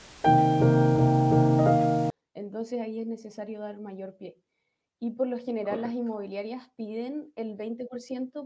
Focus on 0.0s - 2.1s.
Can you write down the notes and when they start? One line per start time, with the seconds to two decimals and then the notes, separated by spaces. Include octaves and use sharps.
0.24 C3 D#3 A#3 G5
0.60 C3 D#3 A#3
0.96 C3 D#3 A#3
1.31 C3 D#3 A#3
1.59 D#5
1.66 D#3 A#3 F5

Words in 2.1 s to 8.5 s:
Entonces ahí es necesario dar mayor pie. Y por lo general las Correcto. inmobiliarias piden el 20%